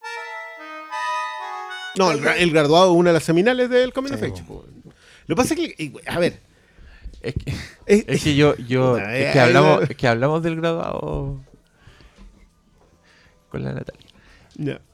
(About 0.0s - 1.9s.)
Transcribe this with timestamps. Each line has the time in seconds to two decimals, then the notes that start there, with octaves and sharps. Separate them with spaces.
0.04 A#4 A5
0.17 E5
0.59 D#4
0.91 D#5 A5 B5
1.40 F#4 G#4
1.70 F#5